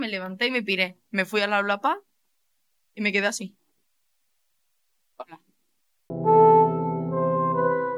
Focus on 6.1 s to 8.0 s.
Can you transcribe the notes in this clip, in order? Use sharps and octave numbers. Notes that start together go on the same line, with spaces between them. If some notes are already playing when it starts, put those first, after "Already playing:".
Already playing: E2 C3 E3
A4
C5
B4